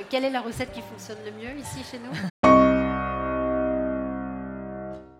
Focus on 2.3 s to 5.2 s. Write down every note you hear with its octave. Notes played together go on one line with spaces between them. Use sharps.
C2 D#5 C#6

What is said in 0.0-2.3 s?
Quelle est la recette qui fonctionne le mieux ici chez nous?